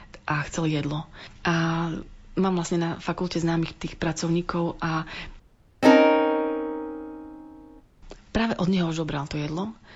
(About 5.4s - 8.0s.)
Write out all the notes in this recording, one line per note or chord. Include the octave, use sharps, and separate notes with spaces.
C4 C#4 D#4 A#4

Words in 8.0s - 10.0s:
práve od neho žobral to jedlo